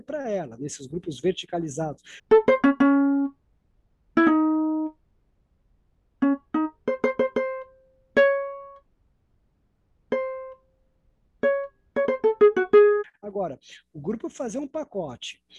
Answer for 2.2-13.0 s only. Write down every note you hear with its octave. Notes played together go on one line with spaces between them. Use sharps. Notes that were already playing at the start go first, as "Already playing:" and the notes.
A4
C5
C#4
C#4
E4
D#4
C#4
D#4
C5
C5
C5
C5
C#5
C5
C#5
C#5
C5
A4
G#4
F#4
G#4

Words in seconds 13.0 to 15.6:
Agora, o grupo fazer um pacote